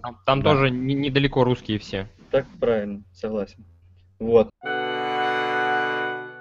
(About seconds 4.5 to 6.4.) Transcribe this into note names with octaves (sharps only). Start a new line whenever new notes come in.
B2 D3 F#5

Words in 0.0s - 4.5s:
Там, там Да. тоже не- недалеко русские все. так правильно, согласен. Вот,